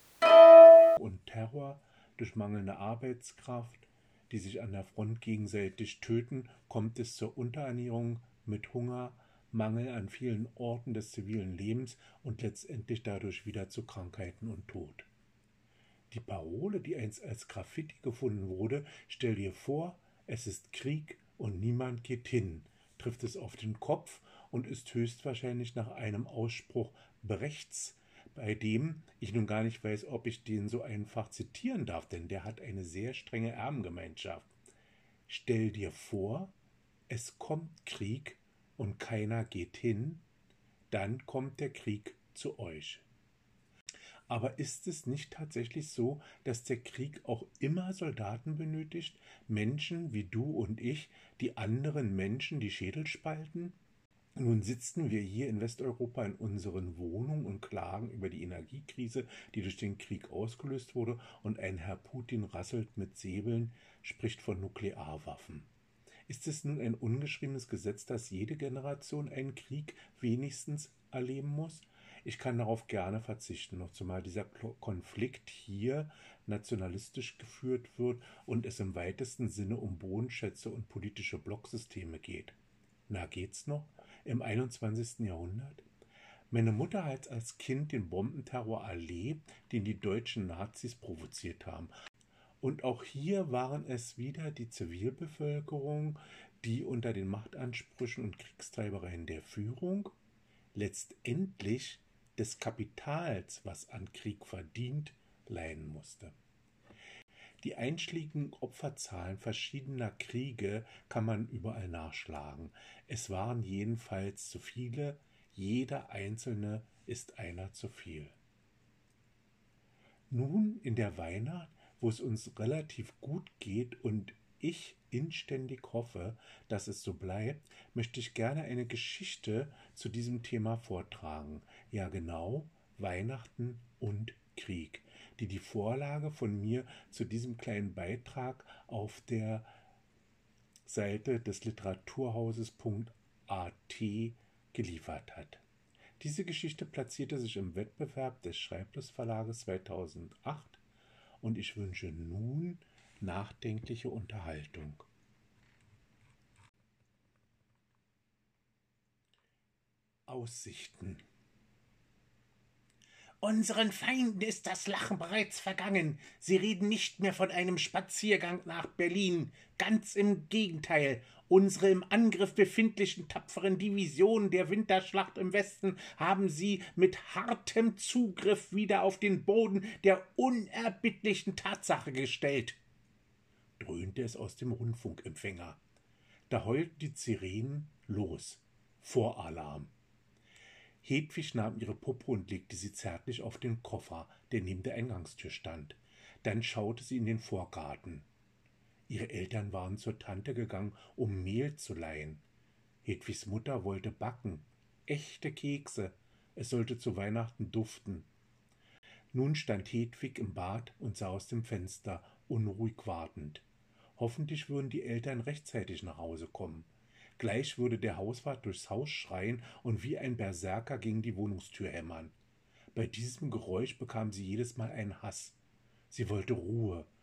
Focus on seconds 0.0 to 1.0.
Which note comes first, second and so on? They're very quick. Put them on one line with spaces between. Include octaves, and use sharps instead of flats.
E4 D#5 A4